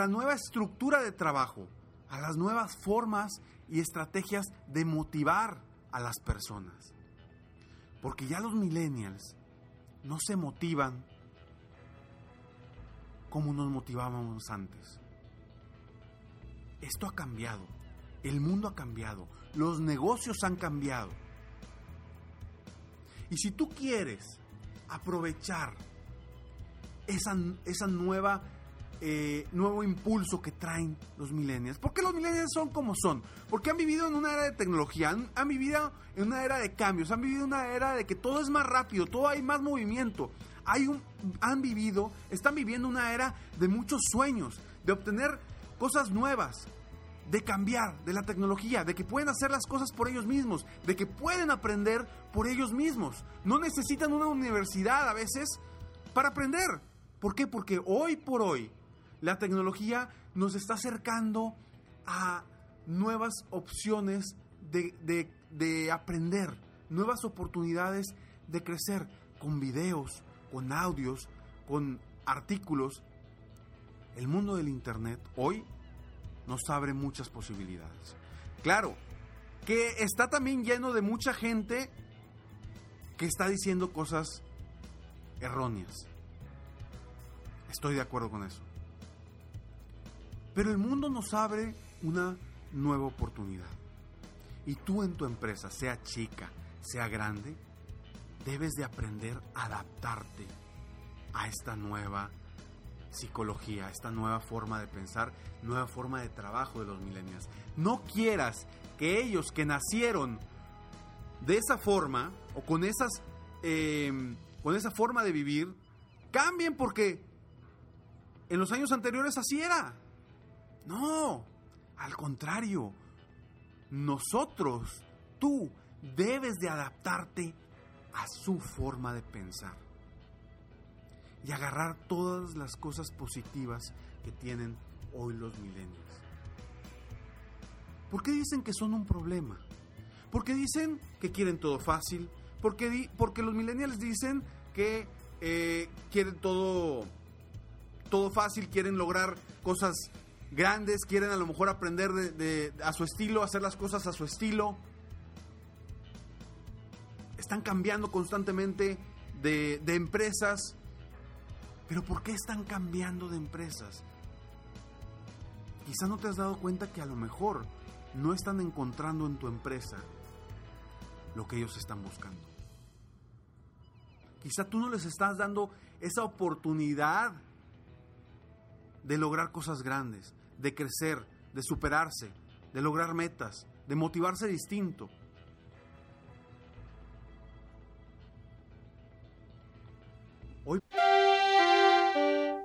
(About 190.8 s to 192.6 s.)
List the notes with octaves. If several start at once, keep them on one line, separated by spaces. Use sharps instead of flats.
G4 F5
F4
D4